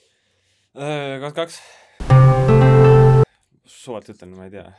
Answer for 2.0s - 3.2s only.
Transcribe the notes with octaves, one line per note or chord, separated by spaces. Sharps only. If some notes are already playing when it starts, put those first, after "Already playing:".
C3
A3
C4
A4